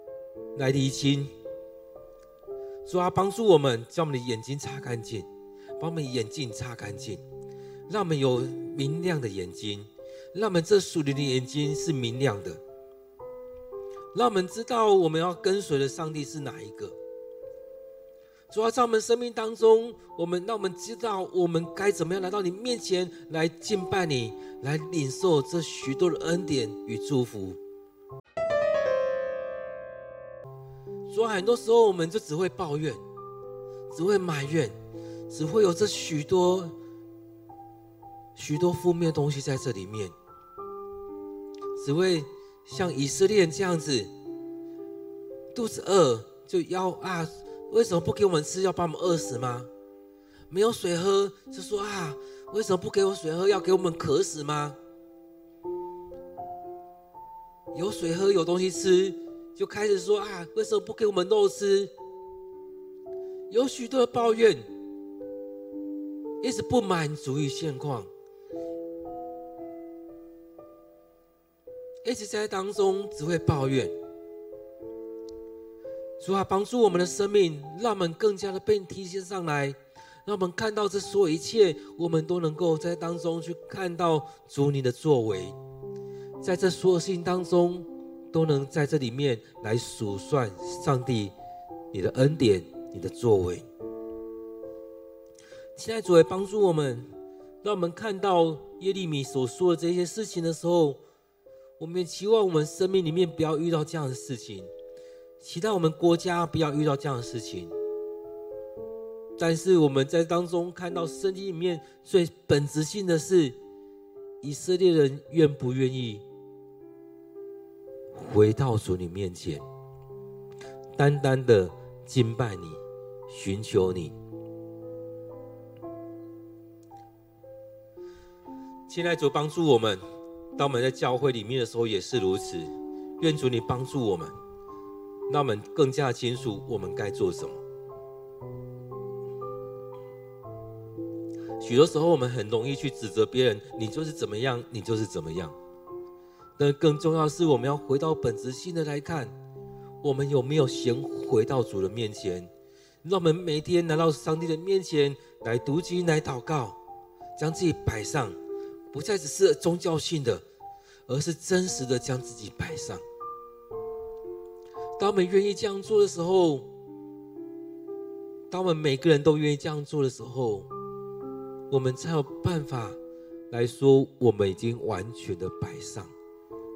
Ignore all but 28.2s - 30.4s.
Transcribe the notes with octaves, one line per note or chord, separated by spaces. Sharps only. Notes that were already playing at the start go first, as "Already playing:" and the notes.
E5
D5
D#5
C#5
C5